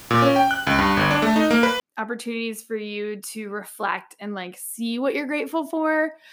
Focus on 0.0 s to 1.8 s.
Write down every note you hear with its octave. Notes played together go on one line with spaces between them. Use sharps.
A#2
C#4
G5
F#6
C#2
G2
G1
D4
A3
D#4
A#3
B4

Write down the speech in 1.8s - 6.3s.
opportunities for you to reflect and like see what you're grateful for.